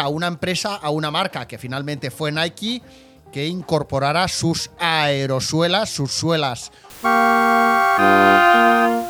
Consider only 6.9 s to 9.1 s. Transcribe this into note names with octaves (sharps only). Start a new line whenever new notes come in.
A#3 G4 F5 C#6
G2 F4 G5 D#6
A#3